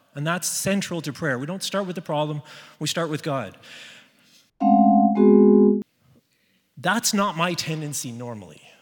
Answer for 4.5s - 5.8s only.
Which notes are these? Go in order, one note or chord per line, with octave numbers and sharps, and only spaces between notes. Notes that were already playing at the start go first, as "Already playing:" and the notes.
G#3 A3 C4 C#4 F5 F#5
G#3 B3 C4 F#4 G#4